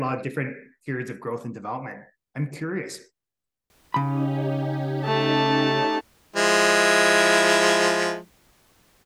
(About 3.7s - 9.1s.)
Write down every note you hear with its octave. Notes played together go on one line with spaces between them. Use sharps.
C#3 C#4 D#4 G4 B5
A3 A5
F3 G#3 E4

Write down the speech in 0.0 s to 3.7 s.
A lot of different periods of growth and development. I'm curious,